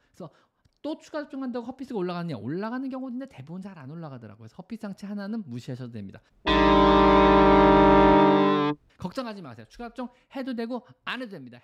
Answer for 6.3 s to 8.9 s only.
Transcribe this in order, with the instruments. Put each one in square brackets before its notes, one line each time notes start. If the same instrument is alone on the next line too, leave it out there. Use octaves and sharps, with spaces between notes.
[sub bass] A1 [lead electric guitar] D3 [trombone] G3 [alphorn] D#4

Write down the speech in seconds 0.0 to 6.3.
그래서 또 추가 접종한다고 herpes가 올라가느냐? 올라가는 경우인데 대부분 잘 안 올라가더라고요. 그래서 herpes 항체 하나는 무시하셔도 됩니다.